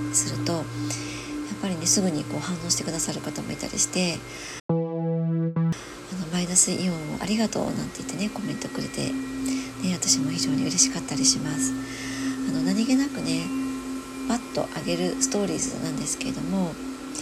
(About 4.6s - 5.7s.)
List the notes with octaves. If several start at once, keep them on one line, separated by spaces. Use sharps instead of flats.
E3
E3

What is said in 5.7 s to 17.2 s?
あのマイナスイオンをありがとうなんて言ってねコメントくれて、ね、私も非常に嬉しかったりします。あの何気なくねパッと上げるストーリーズなんですけれども